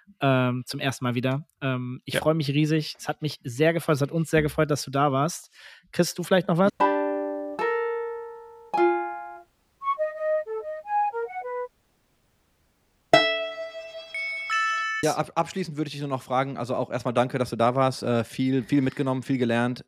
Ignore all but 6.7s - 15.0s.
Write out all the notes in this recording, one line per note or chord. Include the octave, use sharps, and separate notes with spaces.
D4 G4 A5 B5
A4 A#4
F4 G#5
C#6
D#5
D#5
A4
D#5
G#5
A#4
F#5
B4
E5
C#7
E6 A6 E7